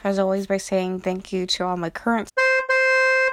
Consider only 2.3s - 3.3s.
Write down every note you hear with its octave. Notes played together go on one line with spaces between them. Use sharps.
C5
C5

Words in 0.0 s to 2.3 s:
as always, by saying thank you to all my current